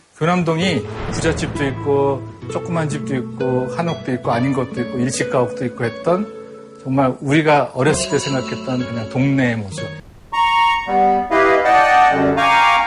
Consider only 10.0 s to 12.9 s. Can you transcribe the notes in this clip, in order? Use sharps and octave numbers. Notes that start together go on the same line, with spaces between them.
A#5 C#6
G3 B3
E4 G4 B4 D#5 F5
D5 D#5 F#5 G5 A5
F#2 D3 G3
F5 G5 G#5 A#5 C#6 D6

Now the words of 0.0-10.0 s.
교남동이 부잣집도 있고, 조그만 집도 있고, 한옥도 있고, 아닌 것도 있고, 일식가옥도 있고 했던 정말 우리가 어렸을 때 생각했던 그냥 동네의 모습.